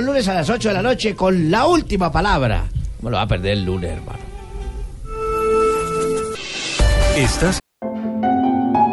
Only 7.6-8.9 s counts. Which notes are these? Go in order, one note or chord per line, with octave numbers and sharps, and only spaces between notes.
A3 C5
A3
C4 F#5
A#2 G5
A#2
G#5